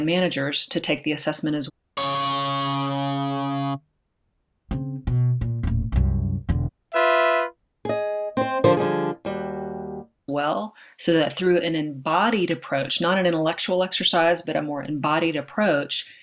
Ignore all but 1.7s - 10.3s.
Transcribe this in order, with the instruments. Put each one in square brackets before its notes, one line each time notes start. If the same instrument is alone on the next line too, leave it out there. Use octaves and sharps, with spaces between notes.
[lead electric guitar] C#3 C#5
[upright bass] C#3 C4
B2
A#2
D#1 A2
C2 F#2
E1 D3
[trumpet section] F4 B4 E5
[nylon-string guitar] G#4 D#5
C4 C5
D3 F3 G4 A#4 C5
D3 F3 G3 G#4
D#2 G3 F#4